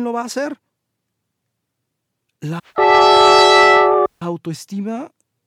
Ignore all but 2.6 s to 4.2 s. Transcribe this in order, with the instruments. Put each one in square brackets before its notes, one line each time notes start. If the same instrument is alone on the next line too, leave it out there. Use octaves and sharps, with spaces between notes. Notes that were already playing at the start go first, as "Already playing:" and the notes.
[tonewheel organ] F#4 G#4 D5 [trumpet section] E5 [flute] A5